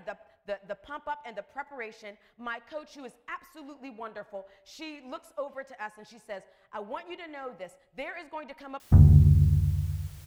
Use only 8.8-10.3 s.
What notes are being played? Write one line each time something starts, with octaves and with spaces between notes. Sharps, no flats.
F#1 D2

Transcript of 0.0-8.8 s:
of the, the, the, pump up and the preparation, my coach, who is absolutely wonderful, she looks over to us and she says, I want you to know this. There is going to come a